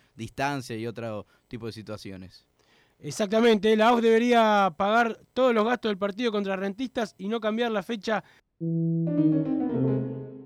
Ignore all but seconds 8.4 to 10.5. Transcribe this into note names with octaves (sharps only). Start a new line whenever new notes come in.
E3
D4
D#3 D#4
C#4
C4
B3
A#3
C3 A3
A3
G#3